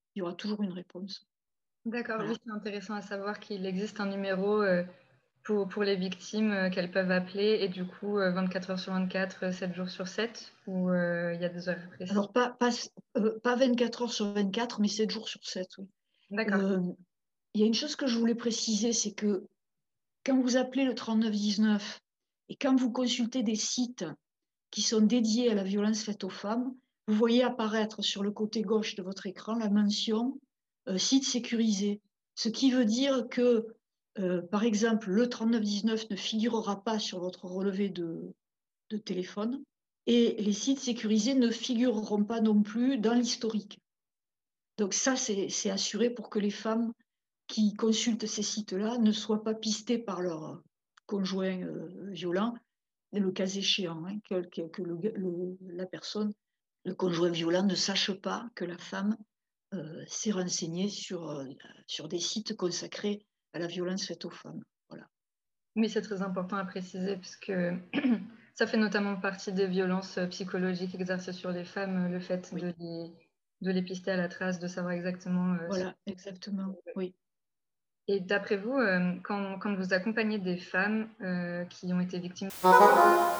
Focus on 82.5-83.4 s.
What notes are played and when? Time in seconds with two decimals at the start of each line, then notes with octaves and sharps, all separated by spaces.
82.64 F#3
82.72 B4
82.80 G#3
82.88 C4
82.96 F4